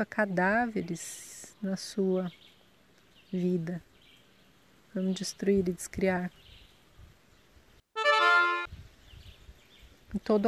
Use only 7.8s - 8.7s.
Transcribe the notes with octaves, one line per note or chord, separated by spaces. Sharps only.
A4
D5
A4
F4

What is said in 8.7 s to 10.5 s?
E todo